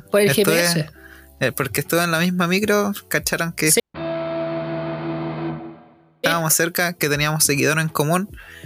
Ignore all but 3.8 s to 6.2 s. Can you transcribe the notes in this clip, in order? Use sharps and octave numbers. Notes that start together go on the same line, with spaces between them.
D#2 E4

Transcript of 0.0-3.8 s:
Por el GPS. Eh, porque estuve en la misma micro, cacharon que Sí.